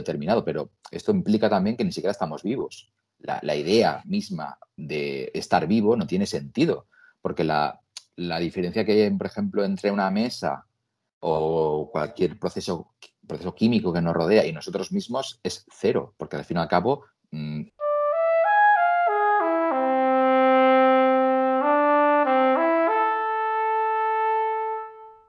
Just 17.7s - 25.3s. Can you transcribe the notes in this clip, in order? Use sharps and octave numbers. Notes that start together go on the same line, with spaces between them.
D5
E5
G#5
F5
G#4
E4
C4
D4
C4
E4
A4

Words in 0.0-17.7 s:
determinado, pero esto implica también que ni siquiera estamos vivos. La, idea misma de estar vivo no tiene sentido, porque la, diferencia que hay, por ejemplo, entre una mesa o cualquier proceso, proceso químico que nos rodea y nosotros mismos es cero, porque al fin y al cabo, mm,